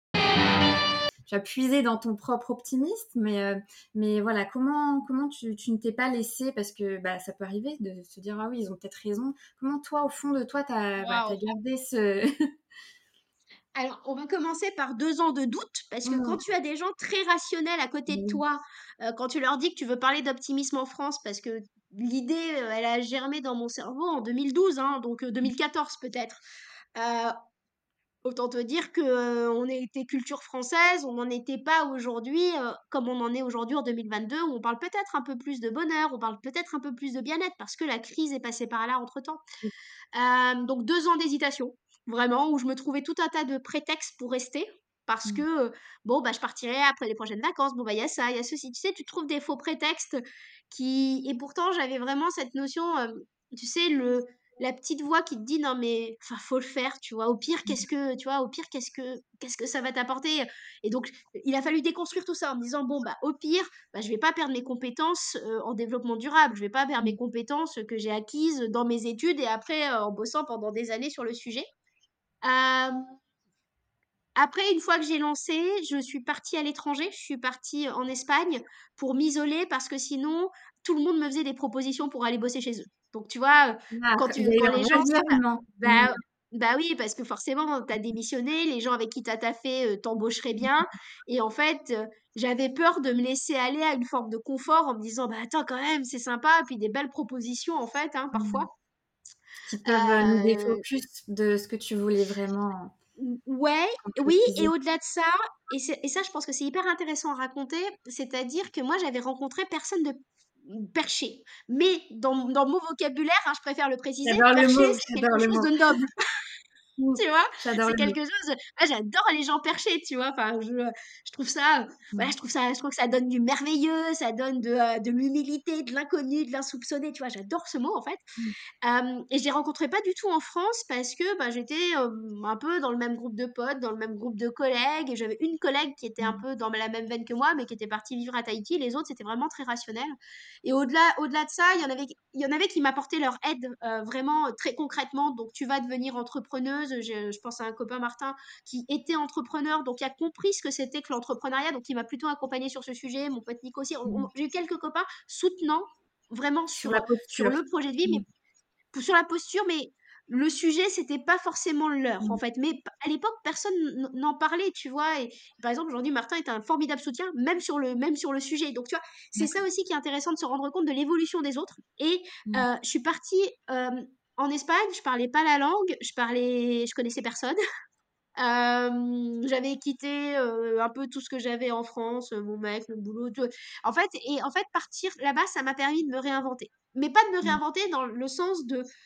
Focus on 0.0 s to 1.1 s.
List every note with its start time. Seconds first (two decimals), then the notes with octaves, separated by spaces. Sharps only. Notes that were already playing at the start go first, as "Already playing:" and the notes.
0.15 G4 G#4
0.36 G2
0.61 D5